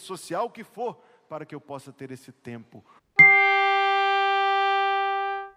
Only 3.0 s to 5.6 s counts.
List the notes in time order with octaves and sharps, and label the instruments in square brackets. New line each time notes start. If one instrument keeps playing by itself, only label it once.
[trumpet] G4 [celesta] C7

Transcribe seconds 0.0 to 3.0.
social, o que for para que eu possa ter esse tempo